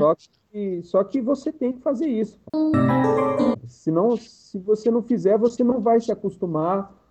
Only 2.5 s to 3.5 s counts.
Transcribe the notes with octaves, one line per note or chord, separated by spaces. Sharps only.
D#4
G#1 A2 C3 D5 E6 A#6
C4 G5 G#5 B5 A#6
G#4 A4 D5
C#5 C6 D6
A#3 B3 D4 B4 C5 D5